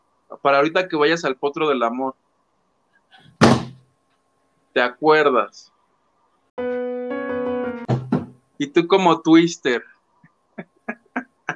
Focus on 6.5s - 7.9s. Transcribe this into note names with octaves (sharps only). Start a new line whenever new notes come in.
B3 B4
C#4 C#5
B3 B4
B3 B4
A#3 A#4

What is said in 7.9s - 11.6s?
Y tú como twister.